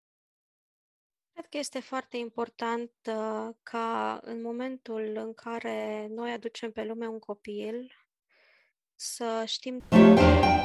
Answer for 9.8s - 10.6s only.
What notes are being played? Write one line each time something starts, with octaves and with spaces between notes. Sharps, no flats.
F3 A3 D#4 F4 G4 C#5
E2 G2 D4 C5 G5
G5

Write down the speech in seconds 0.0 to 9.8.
Cred că este foarte important uh, ca în momentul în care noi aducem pe lume un copil să știm